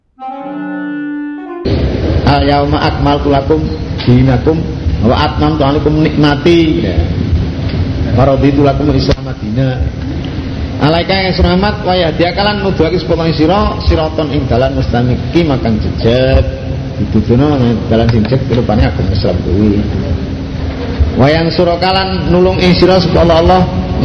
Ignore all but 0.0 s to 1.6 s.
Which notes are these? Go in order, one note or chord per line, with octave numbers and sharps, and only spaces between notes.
C4
C#4
C3 D#3 F#3 D4
F#4
F4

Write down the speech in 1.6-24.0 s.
al yauma akmaltu lakum dinakum wa atmamtu alaikum nikmati ya. Waraditu Islam Madinah. Alaika yang selamat wa ya dia kalan nuduhake sepotong sira siraton ing dalan mustamiki makan jejak dituduhno dalan sing jejak rupane agama Islam kuwi. Wayang surakalan nulung ing sira Allah Allah